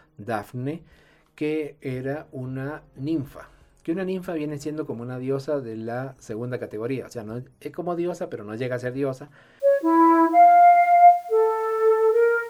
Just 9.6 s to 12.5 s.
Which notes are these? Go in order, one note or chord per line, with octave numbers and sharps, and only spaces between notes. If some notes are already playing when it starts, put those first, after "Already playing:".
C#5
E4
F5
A4
A#4